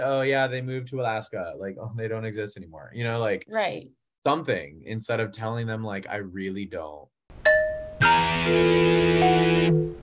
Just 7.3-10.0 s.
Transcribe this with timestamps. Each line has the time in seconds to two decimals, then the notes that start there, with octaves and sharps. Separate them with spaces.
7.45 D#5 A6
8.02 E3 G#4 A#5 F6 G6
8.45 F4 A4 B4
9.22 F#5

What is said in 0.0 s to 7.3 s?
Oh yeah, they moved to Alaska. Like, oh, they don't exist anymore. You know, like right something instead of telling them like I really don't